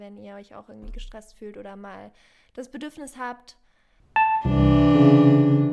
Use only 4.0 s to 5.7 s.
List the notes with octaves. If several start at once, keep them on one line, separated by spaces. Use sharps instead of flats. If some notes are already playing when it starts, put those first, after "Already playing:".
A5
C2 C3 E3 D4
C#3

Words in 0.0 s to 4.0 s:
wenn ihr euch auch irgendwie gestresst fühlt oder mal das Bedürfnis habt,